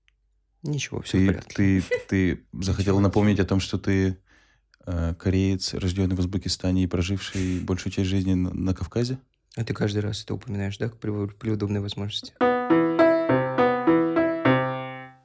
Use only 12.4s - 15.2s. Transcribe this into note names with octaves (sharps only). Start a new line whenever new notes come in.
B3
E3
E4
C3
B3
E3
E4
C3